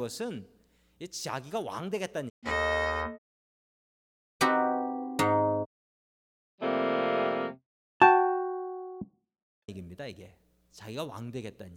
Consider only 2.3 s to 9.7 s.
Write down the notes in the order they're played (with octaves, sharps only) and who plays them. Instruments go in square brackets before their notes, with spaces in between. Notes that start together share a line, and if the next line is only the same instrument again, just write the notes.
[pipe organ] D#2 [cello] A4 D#5
[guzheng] C4 D#4 F#4 G4 B4
G#2 D#4
[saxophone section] F2 C3 G3 A3 A#3
[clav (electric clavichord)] F#4 G5 [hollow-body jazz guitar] A5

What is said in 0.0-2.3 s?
것은 자기가 왕 되겠다는